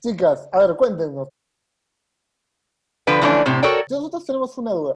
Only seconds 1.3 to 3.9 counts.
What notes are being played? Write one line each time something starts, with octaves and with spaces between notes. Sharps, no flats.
D3 F3 B4 G5
D3 E3 F3 A3 C#4 D4
A2 C3 C4
F#4 A4 A#4 C#5 D5 G5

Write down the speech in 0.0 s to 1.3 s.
Chicas, a ver, cuéntenos.